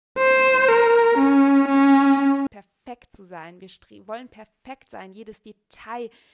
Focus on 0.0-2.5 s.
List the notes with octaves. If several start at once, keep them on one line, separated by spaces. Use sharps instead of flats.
C5
A#4
C#4
C#4